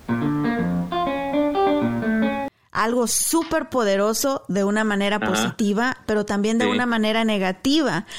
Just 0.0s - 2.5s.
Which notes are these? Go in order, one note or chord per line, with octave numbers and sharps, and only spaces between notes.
A#2
D3
A#3
F2
F4
C#4
D4
G4
D4
A#2
A3
C#4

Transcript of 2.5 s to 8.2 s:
algo súper poderoso de una manera positiva, pero también de una manera negativa.